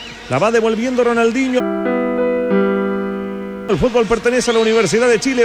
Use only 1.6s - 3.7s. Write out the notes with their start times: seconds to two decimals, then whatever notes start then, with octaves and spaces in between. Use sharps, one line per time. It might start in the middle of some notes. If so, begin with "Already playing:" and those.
Already playing: G3 E4
1.85 B3
2.18 B4
2.50 G3